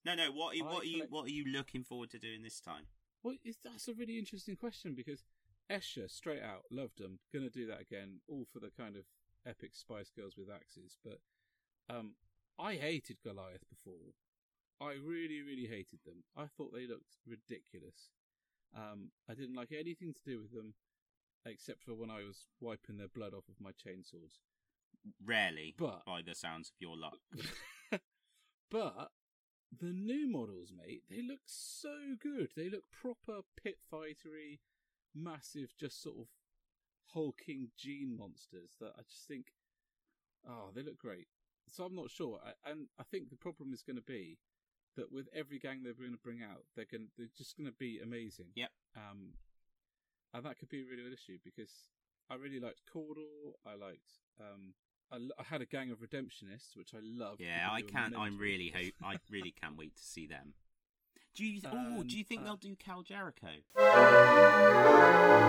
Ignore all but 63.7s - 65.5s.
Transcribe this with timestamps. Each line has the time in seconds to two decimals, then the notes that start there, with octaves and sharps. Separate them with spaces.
63.77 G#3 C5 E5
63.92 B2 B4 D5
64.07 B2
64.23 D4
64.37 G#3
64.52 B2
64.67 B2 G#4
64.82 D4 F4 A4
64.97 F3 G#4 B4
65.12 D4
65.28 A2